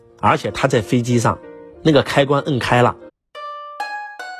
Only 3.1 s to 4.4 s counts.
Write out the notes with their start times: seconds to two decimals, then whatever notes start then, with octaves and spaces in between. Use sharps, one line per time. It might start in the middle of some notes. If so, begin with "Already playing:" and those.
3.35 D5
3.80 G#5
4.19 F#5